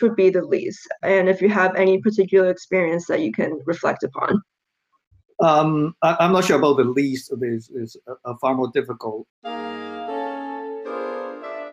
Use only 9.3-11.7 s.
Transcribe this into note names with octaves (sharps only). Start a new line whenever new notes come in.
G2 A#3 D#4 G#4 F5
C#4 A4
B3 D4 F4 G#4 A#4 C5
D4 E5